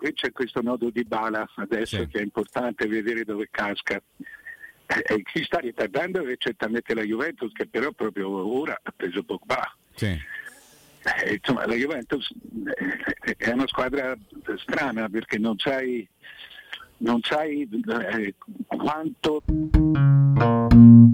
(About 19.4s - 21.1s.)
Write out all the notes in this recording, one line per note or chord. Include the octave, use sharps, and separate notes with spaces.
D#3
D#3
C#3
A2
A#2
A#2